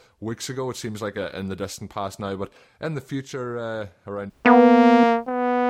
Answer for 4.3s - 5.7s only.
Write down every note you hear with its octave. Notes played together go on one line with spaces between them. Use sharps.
A#3 B3
B3